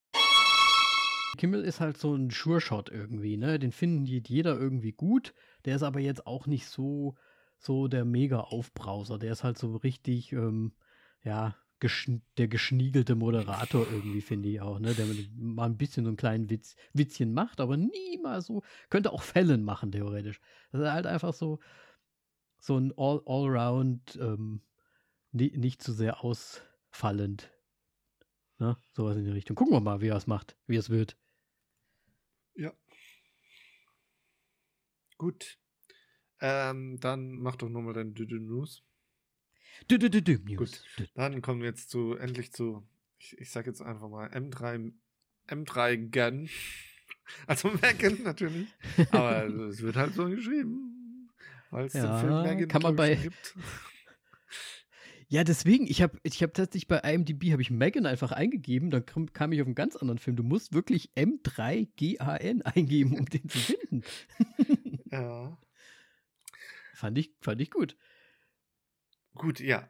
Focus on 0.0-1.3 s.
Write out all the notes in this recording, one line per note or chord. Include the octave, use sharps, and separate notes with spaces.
C#6 E6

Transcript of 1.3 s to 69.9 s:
Kimmel ist halt so ein Sure-Shot irgendwie, ne? Den finden jeder irgendwie gut. Der ist aber jetzt auch nicht so, so der Mega-Aufbrauser. Der ist halt so richtig, ähm, ja, geschn der geschniegelte Moderator irgendwie, finde ich auch, ne? Der mal ein bisschen so einen kleinen Witz, Witzchen macht, aber nie mal so, könnte auch Fällen machen, theoretisch. Das ist halt einfach so, so ein All, Allround, ähm, nicht zu sehr ausfallend. Ne? Sowas in die Richtung. Gucken wir mal, wie er es macht, wie es wird. Ja. Gut. Ähm, dann mach doch nochmal deine News. Du, du, du, du, News. Gut, dann kommen wir jetzt zu, endlich zu, ich, ich sag jetzt einfach mal M3, M3 Gun. Also Megan natürlich. Aber es wird halt so geschrieben. Weil es ja, den Film Megan kann man bei, gibt. Ja, deswegen, ich habe ich hab tatsächlich bei IMDb habe ich Megan einfach eingegeben, dann kam, kam ich auf einen ganz anderen Film. Du musst wirklich M3GAN eingeben, um den zu finden. ja. Fand ich, fand ich gut. Gut, ja,